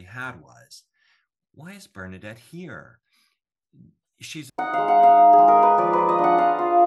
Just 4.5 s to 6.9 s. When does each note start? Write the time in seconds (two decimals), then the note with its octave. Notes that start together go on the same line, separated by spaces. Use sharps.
4.58 D#4 F#5
4.73 G#3 F5
4.88 F#5
4.98 D#4 F5
5.18 D#4
5.33 G#4
5.38 G#3
5.48 A#4
5.58 D#4 B4
5.78 F3 D5
5.93 F4 B4
6.09 D#5
6.18 D4
6.24 F#5
6.38 F4 F5
6.59 F4